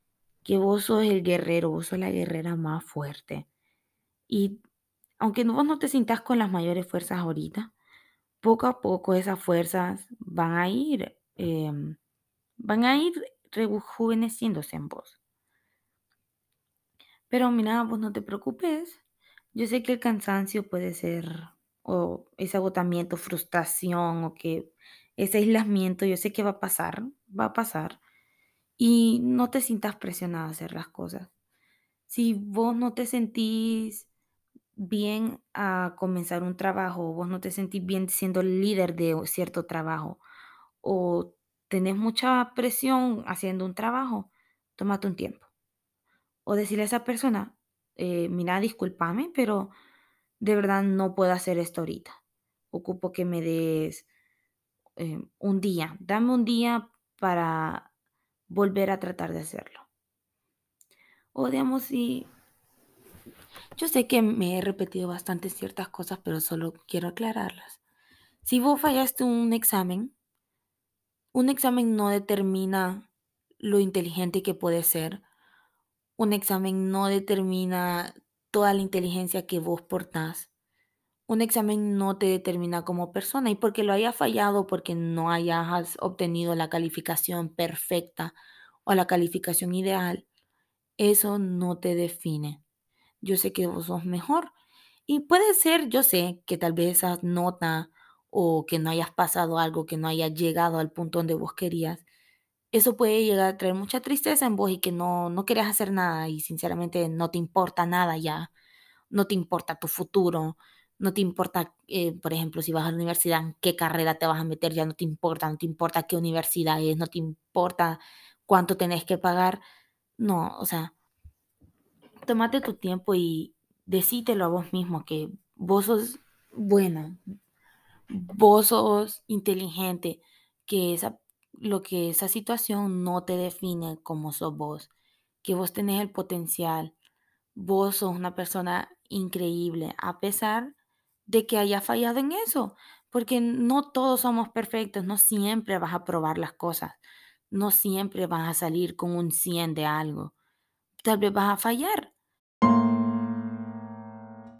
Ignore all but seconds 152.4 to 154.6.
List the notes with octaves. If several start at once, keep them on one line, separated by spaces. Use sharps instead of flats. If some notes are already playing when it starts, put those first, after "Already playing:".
A2 A#3 C6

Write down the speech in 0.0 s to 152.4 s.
que vos sos el guerrero, vos sos la guerrera más fuerte. Y aunque vos no te sientas con las mayores fuerzas ahorita, poco a poco esas fuerzas van a ir, em, van a ir rejuveneciéndose en vos. Pero mira, vos no te preocupes. Yo sé que el cansancio puede ser, o ese agotamiento, frustración, o que ese aislamiento, yo sé que va a pasar, va a pasar. Y no te sientas presionada a hacer las cosas. Si vos no te sentís bien a comenzar un trabajo, vos no te sentís bien siendo líder de cierto trabajo, o tenés mucha presión haciendo un trabajo, tómate un tiempo. O decirle a esa persona, eh, mira, discúlpame, pero de verdad no puedo hacer esto ahorita. Ocupo que me des eh, un día, dame un día para volver a tratar de hacerlo. O digamos, si yo sé que me he repetido bastante ciertas cosas, pero solo quiero aclararlas. Si vos fallaste un examen, un examen no determina lo inteligente que puedes ser. Un examen no determina toda la inteligencia que vos portás. Un examen no te determina como persona y porque lo hayas fallado, porque no hayas obtenido la calificación perfecta o la calificación ideal, eso no te define. Yo sé que vos sos mejor y puede ser, yo sé que tal vez esa nota o que no hayas pasado algo, que no hayas llegado al punto donde vos querías, eso puede llegar a traer mucha tristeza en vos y que no, no querés hacer nada y sinceramente no te importa nada ya, no te importa tu futuro, no te importa, eh, por ejemplo, si vas a la universidad, en qué carrera te vas a meter, ya no te importa, no te importa qué universidad es, no te importa cuánto tenés que pagar, no, o sea, tómate tu tiempo y decítelo a vos mismo que vos sos buena, vos sos inteligente, que esa, lo que esa situación no te define como sos vos, que vos tenés el potencial, vos sos una persona increíble, a pesar de que haya fallado en eso, porque no todos somos perfectos, no siempre vas a probar las cosas, no siempre vas a salir con un 100 de algo, tal vez vas a fallar.